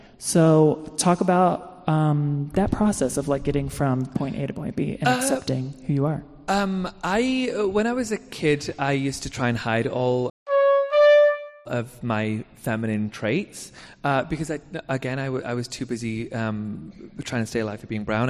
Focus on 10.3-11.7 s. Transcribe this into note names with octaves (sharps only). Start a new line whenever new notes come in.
C#5
D5